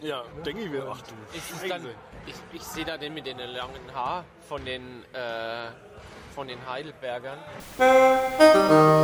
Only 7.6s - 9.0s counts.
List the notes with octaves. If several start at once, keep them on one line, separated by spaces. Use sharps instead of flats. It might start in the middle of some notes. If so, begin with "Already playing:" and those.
C4
D#4
G3
D#3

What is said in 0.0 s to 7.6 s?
Ja, denke ich mir. Ach du Ist dann, ich, ich sehe da den mit den langen Haar von den, äh, von den Heidelbergern.